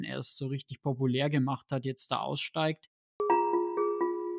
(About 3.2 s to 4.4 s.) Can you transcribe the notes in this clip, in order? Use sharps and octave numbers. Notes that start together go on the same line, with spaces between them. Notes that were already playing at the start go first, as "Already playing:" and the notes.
Already playing: G#4
F4 A#5
F4
G#4
F4